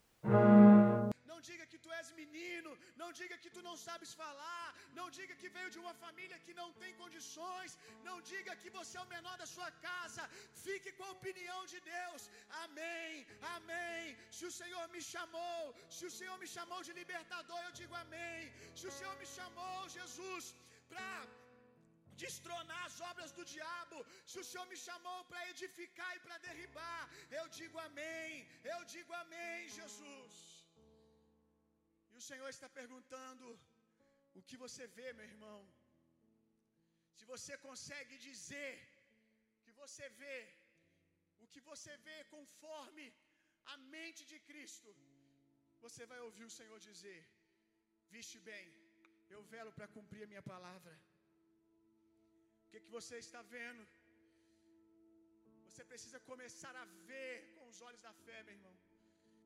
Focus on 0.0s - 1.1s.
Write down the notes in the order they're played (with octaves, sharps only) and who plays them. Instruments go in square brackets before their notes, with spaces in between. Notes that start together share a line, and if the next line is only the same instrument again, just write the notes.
[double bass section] A#2 G#3